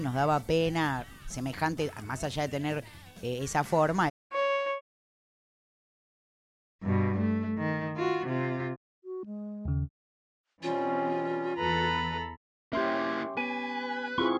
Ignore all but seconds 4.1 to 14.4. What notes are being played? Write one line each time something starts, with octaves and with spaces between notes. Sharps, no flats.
C#5
G2 B2
A3
D#3
F4 F#4
C3 F4
F#4
G#3
D#2 C#3
B2 E3 G3 C4 C#4 F4
E2 A4 B4 A#5 B5
A#3 C#4 E4 G4 E5 C6 G6
B3 B4 G#5
C4 E4 F4 G#4 C#6